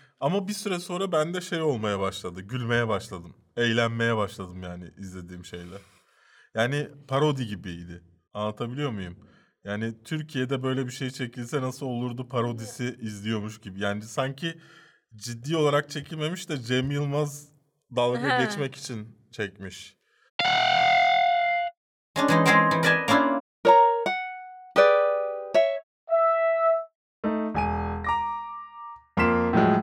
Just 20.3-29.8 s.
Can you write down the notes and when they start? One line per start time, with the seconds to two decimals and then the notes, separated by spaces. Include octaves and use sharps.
20.40 F5 F#5
22.16 G#3 C#4 D4
22.28 E3 G#3 D#4
22.45 G#3 C4 G#4 A#4 C5 G5
22.71 E3
22.83 A#4 B4 D5 D#5 G#5 A5
23.08 A#3 C#4 D4 E4 F4
23.65 A#4 C#5 A#5
24.06 F#5
24.76 G4 G#4 B4 D5
25.54 C#5 E5
26.10 E5
27.24 A3 D#4
27.54 E1 G#5 D#7
28.04 A#5 D6 A#6
29.17 F2 A#3 F4 C6 B6 E7
29.53 A2 F3 F#3 G#3